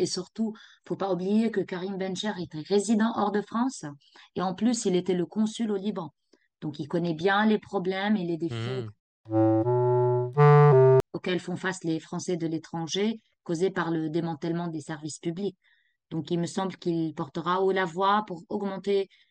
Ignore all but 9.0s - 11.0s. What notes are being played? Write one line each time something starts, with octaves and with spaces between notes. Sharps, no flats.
A2
B2
D3
C3